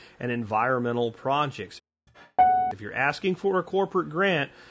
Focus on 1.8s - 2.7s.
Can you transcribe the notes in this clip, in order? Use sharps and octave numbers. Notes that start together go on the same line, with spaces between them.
F#5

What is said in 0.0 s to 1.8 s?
and environmental projects.